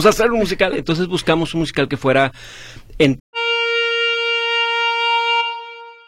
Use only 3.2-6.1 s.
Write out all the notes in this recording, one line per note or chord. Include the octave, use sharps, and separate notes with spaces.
A#4 A#5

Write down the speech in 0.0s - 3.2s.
hacer un musical. Entonces buscamos un musical que fuera, en,